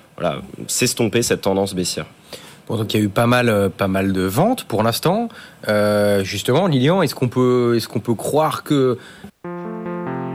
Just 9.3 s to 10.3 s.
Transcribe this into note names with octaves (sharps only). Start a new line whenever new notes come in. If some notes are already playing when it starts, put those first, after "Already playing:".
F3
A3
F3
C3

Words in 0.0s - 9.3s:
voilà, s'estomper cette tendance baissière. Bon, donc il y a eu pas mal, pas mal de ventes pour l'instant. justement, Lilian, est-ce qu'on peut, est-ce qu'on peut croire que